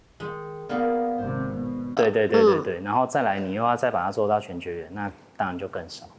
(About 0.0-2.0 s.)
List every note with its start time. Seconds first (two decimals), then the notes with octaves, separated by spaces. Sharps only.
0.20 D#3 G#3
0.69 A#3 B3 D#4 D5 F5
1.18 G#1 C3 C5
1.53 B2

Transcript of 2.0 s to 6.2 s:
对对对对对，嗯、然后再来，你又要再把它做到全绝缘，那当然就更少。